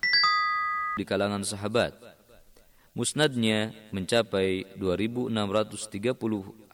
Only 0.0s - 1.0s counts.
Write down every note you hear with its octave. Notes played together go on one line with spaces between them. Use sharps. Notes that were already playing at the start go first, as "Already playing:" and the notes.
B6
G#6
D#6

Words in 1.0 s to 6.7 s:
di kalangan sahabat. Musnadnya mencapai 2630